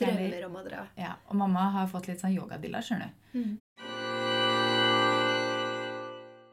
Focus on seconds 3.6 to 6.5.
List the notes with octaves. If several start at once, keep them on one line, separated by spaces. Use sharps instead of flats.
A#2 D4 G4 C5 B5 F#6